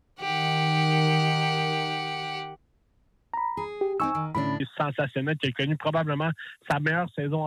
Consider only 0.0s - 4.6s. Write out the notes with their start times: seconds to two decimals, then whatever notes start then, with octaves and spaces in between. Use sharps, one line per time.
0.20 D#3 G4 F#5
3.34 A#5 B5
3.57 G#4
3.81 G4
4.00 C4 C#4 D#4 G#5 C#6 E6
4.15 D#3
4.35 A2 D3 C#4 D4 B5